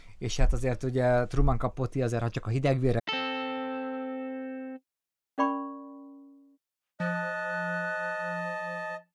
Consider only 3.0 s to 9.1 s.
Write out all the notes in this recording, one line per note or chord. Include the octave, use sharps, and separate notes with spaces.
C4 A4
C#4 A#4 D5 G5 B5 C#6
F3 D#5 A5 F#6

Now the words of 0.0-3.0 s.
és hát azért ugye Truman Capote azért, ha csak a Hidegvérre